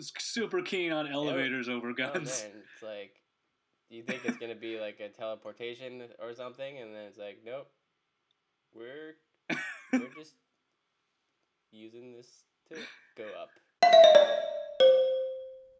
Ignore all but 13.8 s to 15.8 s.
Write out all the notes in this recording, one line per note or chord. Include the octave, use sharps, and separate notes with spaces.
F5
E5
D#5
D5
C5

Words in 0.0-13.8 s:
super keen on elevators over Oh, guns. man, it's like you think it's gonna be like a teleportation or something, and then it's like, nope, we're we're just using this to go up